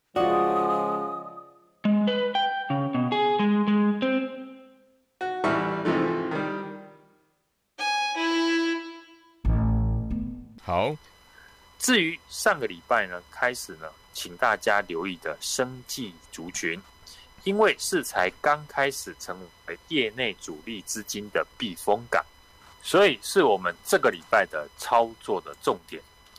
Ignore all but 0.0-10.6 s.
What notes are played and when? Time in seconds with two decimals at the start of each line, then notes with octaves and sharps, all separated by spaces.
0.16 C#3 F3 G#3 F4 F#4 D5 D#6
1.85 G#3
2.07 B4
2.35 G5
2.70 C#3
2.94 B2
3.12 G#4
3.39 G#3
3.68 G#3
4.02 C4
5.21 F#4
5.44 A1 E3 G3 E5 C#6 F6
5.85 G#2 C3 E3 F3 A3
6.31 D#3 G3
7.79 G#5
8.17 E4
9.45 A1 A2
10.10 A3 B3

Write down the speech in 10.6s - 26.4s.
好，至于上个礼拜呢，开始呢，请大家留意的生技族群，因为是才刚开始成为业内主力资金的避风港，所以是我们这个礼拜的操作的重点。